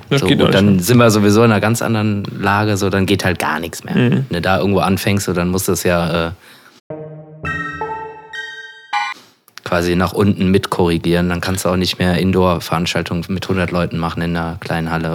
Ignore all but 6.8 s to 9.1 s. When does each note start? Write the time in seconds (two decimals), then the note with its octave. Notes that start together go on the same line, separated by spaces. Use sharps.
6.90 D#3
7.43 E2 D3 E6 G6 A#6
7.81 A4
8.33 G6 A#6
8.93 G#5 A#5 C6 D6 F#6 B6